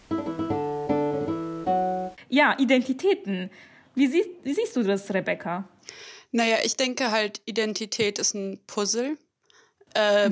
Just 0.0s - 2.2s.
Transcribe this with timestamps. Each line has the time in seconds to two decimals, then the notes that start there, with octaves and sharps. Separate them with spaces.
0.11 E4
0.18 D4
0.26 E3 E4
0.39 E4
0.50 D3 D4
0.89 D3 D4
1.13 C#4
1.21 D4
1.28 E3 E4
1.66 F#3 F#4